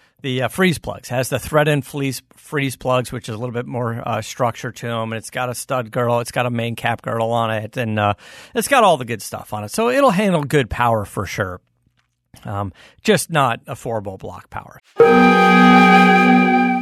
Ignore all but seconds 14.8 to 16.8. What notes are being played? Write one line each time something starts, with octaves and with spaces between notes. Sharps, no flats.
F#3 B3 G#4 A#4 G5